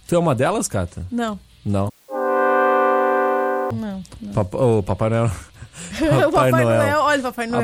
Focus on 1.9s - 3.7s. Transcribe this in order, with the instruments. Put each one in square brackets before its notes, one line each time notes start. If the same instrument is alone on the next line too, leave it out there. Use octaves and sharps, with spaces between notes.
[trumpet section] B3 D4 G4 C5